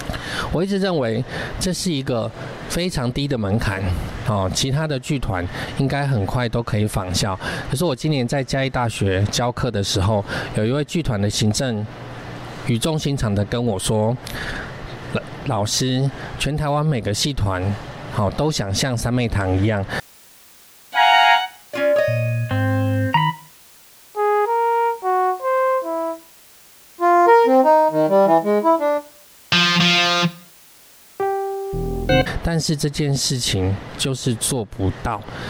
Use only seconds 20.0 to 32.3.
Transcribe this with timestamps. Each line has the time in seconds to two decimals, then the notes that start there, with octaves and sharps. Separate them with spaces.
20.95 F5 F#5 G#5 A#5
21.73 C#4 F4 D5
21.96 C#5 D#5
22.08 A#2
22.51 G#2 C4
23.14 D#3 A#5 B5
24.17 G#4
24.47 A#4
25.03 F#4
25.42 C5
25.84 E4
27.01 F4
27.27 A#4
27.46 C4
27.64 D#4
27.91 D#3
28.09 G3
28.26 E3
28.44 G#3
28.64 E4
28.80 D4
29.53 F3
29.81 F3
31.20 G4 G5
31.73 E1
32.09 C3 D#3 C5 F#5